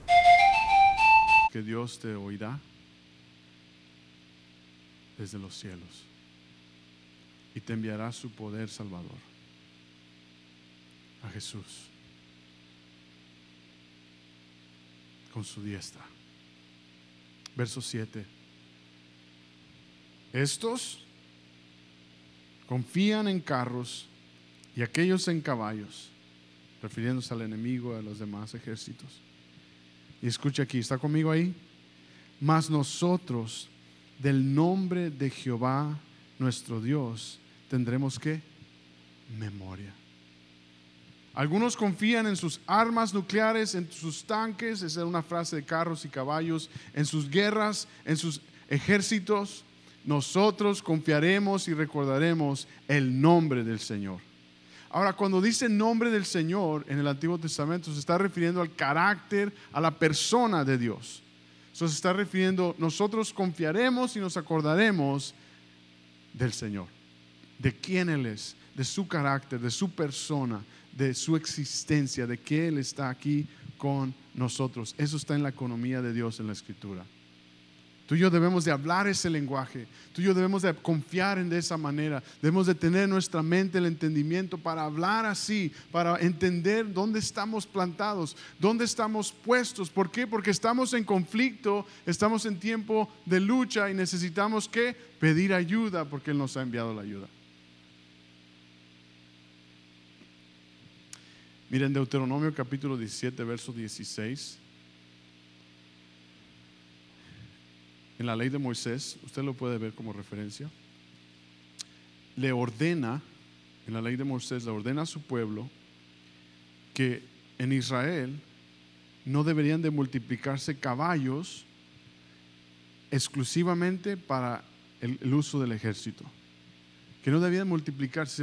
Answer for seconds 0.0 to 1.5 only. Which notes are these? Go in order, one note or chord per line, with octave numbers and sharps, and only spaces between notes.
F5
F5
G5
A5
G5
A5
A5